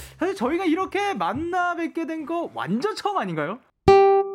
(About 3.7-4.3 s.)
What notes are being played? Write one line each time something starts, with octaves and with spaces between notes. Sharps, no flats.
G4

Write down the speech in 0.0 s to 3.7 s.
사실 저희가 이렇게 만나 뵙게 된 거 완전 처음 아닌가요?